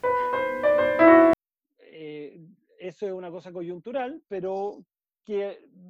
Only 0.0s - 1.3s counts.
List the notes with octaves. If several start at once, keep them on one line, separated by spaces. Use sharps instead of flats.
B4
C5
D5
C5
E4
F#4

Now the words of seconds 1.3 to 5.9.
eh, eso es una cosa coyuntural, pero que